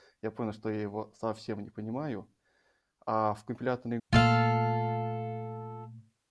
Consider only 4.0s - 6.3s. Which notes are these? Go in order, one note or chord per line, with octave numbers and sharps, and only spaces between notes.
A#2 A3 F4 A4 F5